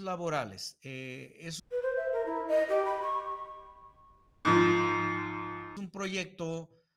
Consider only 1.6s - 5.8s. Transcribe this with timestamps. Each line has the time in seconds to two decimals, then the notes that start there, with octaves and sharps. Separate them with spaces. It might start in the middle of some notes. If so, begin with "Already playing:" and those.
1.71 B4
1.83 C5
1.97 E5
2.12 A#4
2.26 E4
2.48 D#5
2.69 G4
2.85 B5
3.02 C#6
4.45 G#2 F3